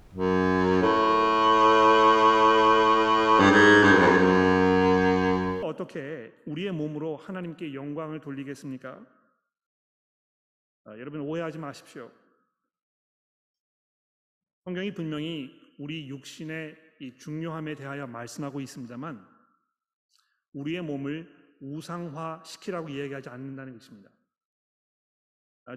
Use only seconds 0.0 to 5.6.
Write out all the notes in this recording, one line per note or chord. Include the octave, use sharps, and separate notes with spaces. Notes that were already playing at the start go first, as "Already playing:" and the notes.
F#2
A2
G2
G#2
G2
F#2
F2
F#2
F#2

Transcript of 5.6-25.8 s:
어떻게 우리의 몸으로 하나님께 영광을 돌리겠습니까? 아, 여러분 오해하지 마십시오. 성경이 분명히 우리 육신의 이 중요함에 대하여 말씀하고 있습니다만 우리의 몸을 우상화 시키라고 이야기하지 않는다는 것입니다. 아,